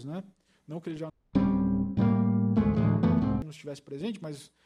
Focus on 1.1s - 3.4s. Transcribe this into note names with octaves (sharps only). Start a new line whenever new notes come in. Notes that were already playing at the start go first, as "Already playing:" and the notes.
D1 G3 C4 C#4
A2 G3 A3 A#3
A1 D2 G#3 A3
D2 A2 E3 G#3
F#2 E3 A3 B3
C2 G#2 C4